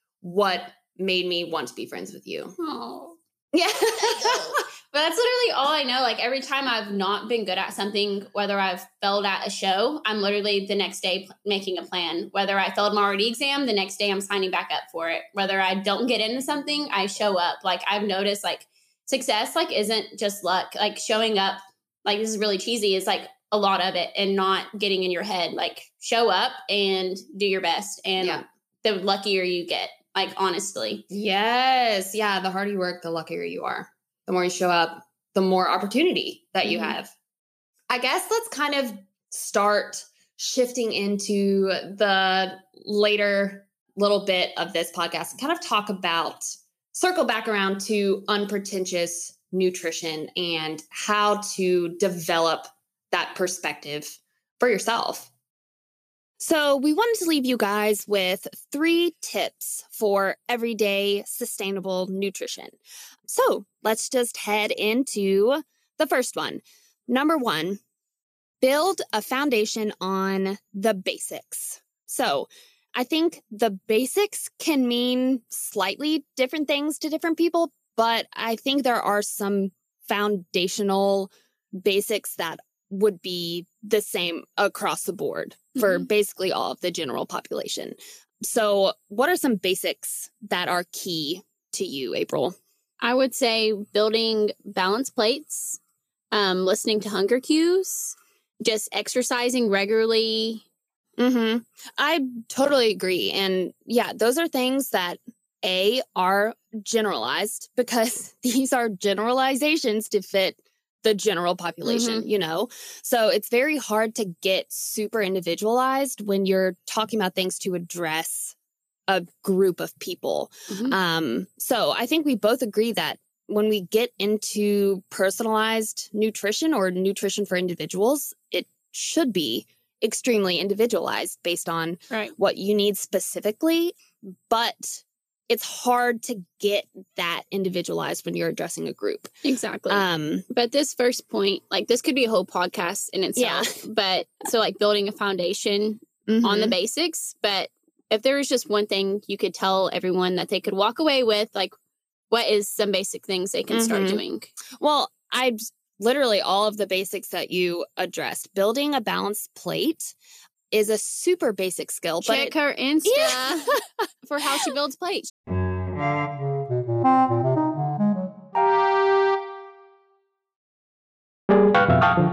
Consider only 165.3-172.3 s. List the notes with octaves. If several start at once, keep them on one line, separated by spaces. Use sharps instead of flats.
F#2
D3 F5
C#3
B2
A#2
C4
A#2
C3
D#4
D3
G#3
F#3
G4 F5 G5 A#5
G3 A#3 G#4 D5
B4 F5 G5 C#6 F6 F#6
F2 B2 E5 F5
F5 G5 A5 C#6 D#6 F6
D3 F3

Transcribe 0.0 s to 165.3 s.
what made me want to be friends with you. Oh. Yeah. But that's literally all I know. Like every time I've not been good at something, whether I've failed at a show, I'm literally the next day pl- making a plan. Whether I failed my RD exam, the next day I'm signing back up for it. Whether I don't get into something, I show up. Like I've noticed like success like isn't just luck. Like showing up, like this is really cheesy, is like a lot of it and not getting in your head. Like show up and do your best. And Yeah. the luckier you get, like honestly. yes. Yeah. The harder you work, the luckier you are. The more you show up, the more opportunity that you Mhm. have. I guess let's kind of start shifting into the later little bit of this podcast and kind of talk about circle back around to unpretentious nutrition and how to develop that perspective for yourself. So, we wanted to leave you guys with three tips for everyday sustainable nutrition. So, let's just head into the first one. Number one, build a foundation on the basics. So, I think the basics can mean slightly different things to different people, but I think there are some foundational basics that would be the same across the board for Mhm. basically all of the general population. So, what are some basics that are key to you, April? I would say building balance plates, um, listening to hunger cues, just exercising regularly. Mm-hmm. I totally agree. And yeah, those are things that A are generalized because these are generalizations to fit the general population, you know? So it's very hard to get super individualized when you're talking about things to address a group of people. Mhm. Um, so I think we both agree that when we get into personalized nutrition or nutrition for individuals, it should be extremely individualized based on Right. what you need specifically. But it's hard to get that individualized when you're addressing a group. Exactly. Um, but this first point, like this could be a whole podcast in itself. But so like building a foundation on the mhm. basics. But if there was just one thing you could tell everyone that they could walk away with, like what is some basic things they can start Mhm. doing? Well, I literally all of the basics that you addressed. Building a balanced plate is a super basic skill, but Check her Insta Yeah. for how she builds plates.